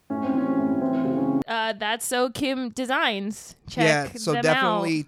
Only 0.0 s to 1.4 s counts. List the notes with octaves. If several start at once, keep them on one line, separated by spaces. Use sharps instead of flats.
A2 C#4
C4
E3 C#4
A2
E3 C4
C#3
C#4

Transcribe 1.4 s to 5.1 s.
uh, that's Sew Kim Designs. Check yeah, so them definitely out.